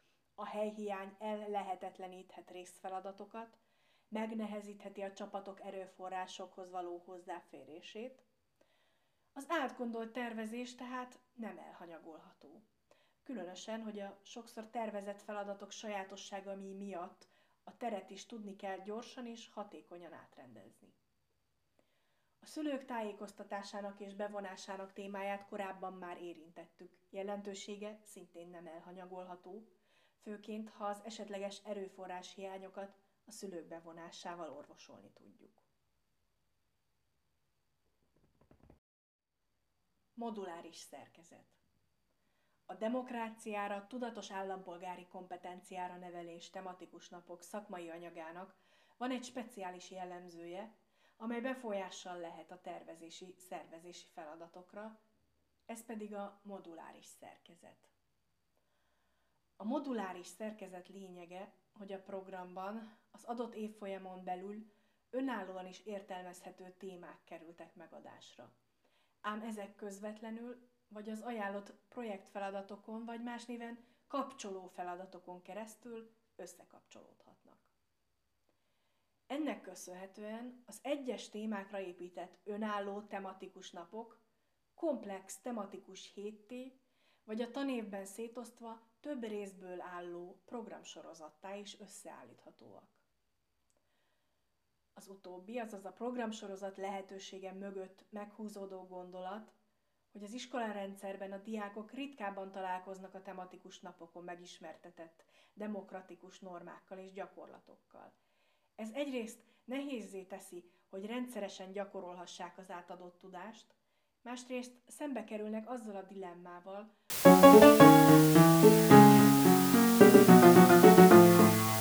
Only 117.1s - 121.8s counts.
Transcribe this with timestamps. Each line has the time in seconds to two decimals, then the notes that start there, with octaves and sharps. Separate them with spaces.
117.25 F#3 C#4 C#5
117.43 C#4 C#5
117.53 A3
117.62 D4 D5
117.80 D#3 C#4 C#5
118.08 D#3
118.35 E3
118.63 A3
118.90 C#3 G#3 G#4
119.19 C#3
119.45 F#3
119.74 A#3
120.01 B2 G3 G4
120.14 G3 G4
120.28 B2 F#3 F#4
120.42 F3 F4
120.56 F3 F#3 F#4
120.69 F3 F4
120.83 F#3 A3 F#4
120.97 F#3 F#4
121.11 A2 F3 F4
121.39 A2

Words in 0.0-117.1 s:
a helyhiány ellehetetleníthet részfeladatokat, megnehezítheti a csapatok erőforrásokhoz való hozzáférését. Az átgondolt tervezés tehát nem elhanyagolható. Különösen, hogy a sokszor tervezett feladatok sajátossága mi miatt a teret is tudni kell gyorsan és hatékonyan átrendezni. A szülők tájékoztatásának és bevonásának témáját korábban már érintettük. Jelentősége szintén nem elhanyagolható, főként ha az esetleges erőforrás hiányokat a szülők bevonásával orvosolni tudjuk. Moduláris szerkezet a demokráciára, tudatos állampolgári kompetenciára nevelés tematikus napok szakmai anyagának van egy speciális jellemzője, amely befolyással lehet a tervezési, szervezési feladatokra, ez pedig a moduláris szerkezet. A moduláris szerkezet lényege, hogy a programban az adott évfolyamon belül önállóan is értelmezhető témák kerültek megadásra. Ám ezek közvetlenül vagy az ajánlott projektfeladatokon, vagy más néven kapcsoló feladatokon keresztül összekapcsolódhatnak. Ennek köszönhetően az egyes témákra épített önálló tematikus napok komplex tematikus hétté, vagy a tanévben szétosztva több részből álló programsorozattá is összeállíthatóak. Az utóbbi, azaz a programsorozat lehetősége mögött meghúzódó gondolat hogy az iskolárendszerben a diákok ritkábban találkoznak a tematikus napokon megismertetett demokratikus normákkal és gyakorlatokkal. Ez egyrészt nehézzé teszi, hogy rendszeresen gyakorolhassák az átadott tudást, másrészt szembe kerülnek azzal a dilemmával,